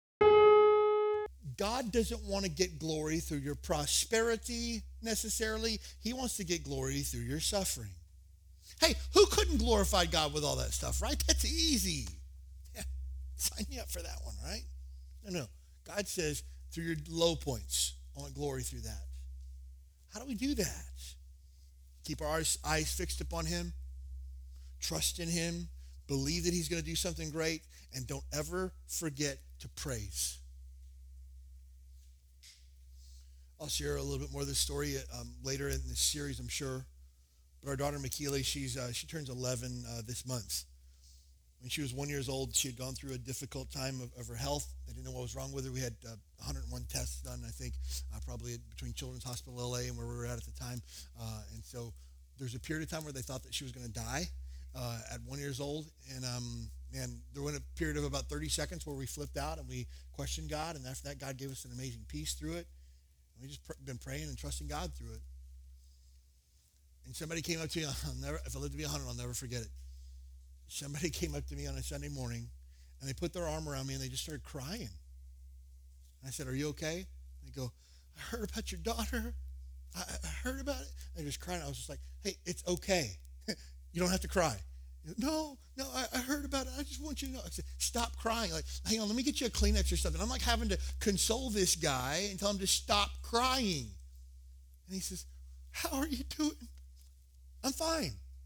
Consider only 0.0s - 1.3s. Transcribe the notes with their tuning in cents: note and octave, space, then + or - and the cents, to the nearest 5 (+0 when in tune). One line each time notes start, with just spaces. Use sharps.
G#4 +25